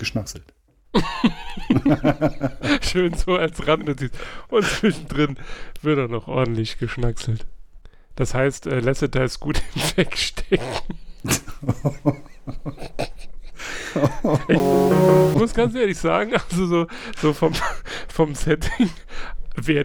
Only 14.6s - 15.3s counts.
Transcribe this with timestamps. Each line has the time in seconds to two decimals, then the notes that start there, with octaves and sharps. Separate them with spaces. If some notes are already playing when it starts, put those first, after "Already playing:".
Already playing: C#3 F#3
14.73 F#3
14.91 D#3 F#3
15.08 D#3